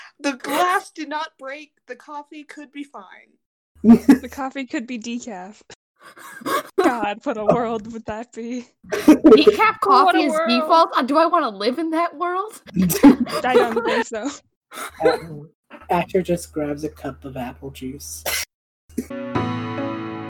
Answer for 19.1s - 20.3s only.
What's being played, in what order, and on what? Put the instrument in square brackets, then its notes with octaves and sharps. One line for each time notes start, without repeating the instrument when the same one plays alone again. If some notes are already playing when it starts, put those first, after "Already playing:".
Already playing: [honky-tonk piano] B2 C#4
A2 E3 B3
C#4